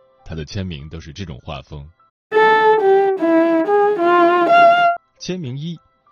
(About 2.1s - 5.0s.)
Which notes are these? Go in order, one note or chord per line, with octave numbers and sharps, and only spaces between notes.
A4
G4
E4
G#4
F4
F5